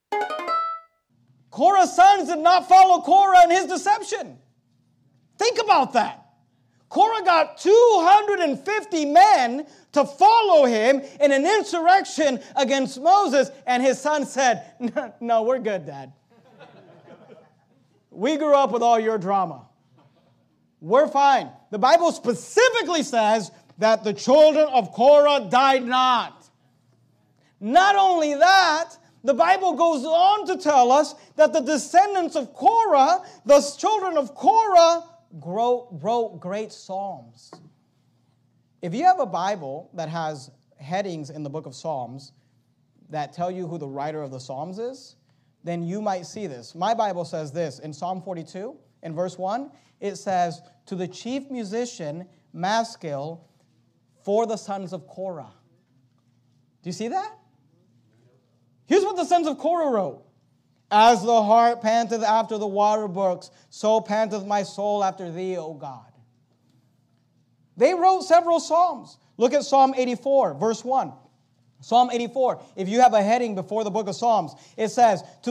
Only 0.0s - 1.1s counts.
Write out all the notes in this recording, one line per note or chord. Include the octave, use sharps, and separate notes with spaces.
G#4
F#5
D#5
F4
E5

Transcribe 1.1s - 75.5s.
Korah's sons did not follow Korah and his deception. Think about that. Korah got 250 men to follow him in an insurrection against Moses, and his son said, No, no we're good, Dad. We grew up with all your drama. We're fine. The Bible specifically says that the children of Korah died not. Not only that, the Bible goes on to tell us that the descendants of Korah, the children of Korah, wrote great psalms. If you have a Bible that has headings in the book of Psalms that tell you who the writer of the Psalms is, then you might see this. My Bible says this in Psalm 42, in verse 1, it says, To the chief musician, Maskil, for the sons of Korah. Do you see that? Here's what the sons of Korah wrote as the hart panteth after the water brooks, so panteth my soul after thee, O God. They wrote several Psalms. Look at Psalm 84, verse 1. Psalm 84, if you have a heading before the book of Psalms, it says, To